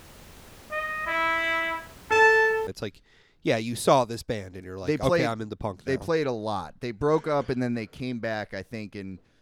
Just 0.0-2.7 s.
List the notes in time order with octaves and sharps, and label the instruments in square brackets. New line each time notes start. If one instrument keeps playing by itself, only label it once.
[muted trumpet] D#5
E4
[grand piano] A4 [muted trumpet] A5